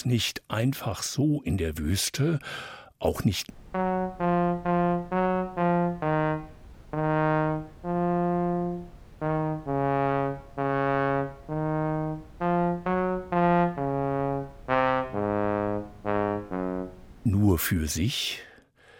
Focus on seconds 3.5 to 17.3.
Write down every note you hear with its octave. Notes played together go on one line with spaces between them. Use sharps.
F#3
F3
F3
F#3
F3
D#3
D#3
F3
D#3
C#3
C#3
D#3
F3
F#3
F3
C#3
C3
G#2
G#2
F#2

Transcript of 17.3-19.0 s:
nur für sich.